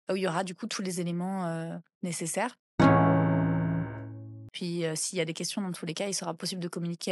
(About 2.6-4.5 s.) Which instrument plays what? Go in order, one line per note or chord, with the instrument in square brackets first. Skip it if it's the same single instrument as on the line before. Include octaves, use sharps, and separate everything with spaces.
[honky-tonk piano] C#2 C3 [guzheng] A2 C#4 F#5 [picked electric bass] E3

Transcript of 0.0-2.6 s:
où il y aura du coup tous les éléments euh, nécessaires.